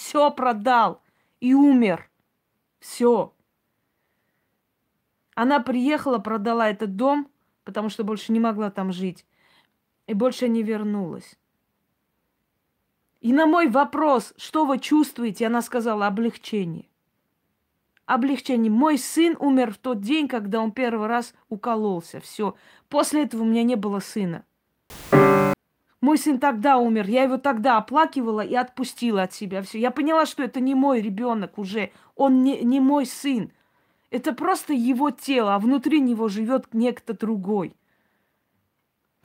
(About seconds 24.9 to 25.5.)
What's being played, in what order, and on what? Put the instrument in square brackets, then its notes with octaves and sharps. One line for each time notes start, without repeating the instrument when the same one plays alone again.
[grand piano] D3 G3 C#4 G4